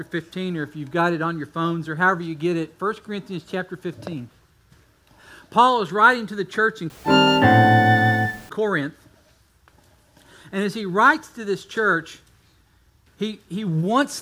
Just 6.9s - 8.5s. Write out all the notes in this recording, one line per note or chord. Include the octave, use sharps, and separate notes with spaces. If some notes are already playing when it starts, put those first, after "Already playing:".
D#3 G3 C4 A5 F6
A#1 A2 C4 C#4 F#5 A6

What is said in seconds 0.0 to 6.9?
15, or if you've got it on your phones, or however you get it, 1 Corinthians chapter 15. Paul is writing to the church in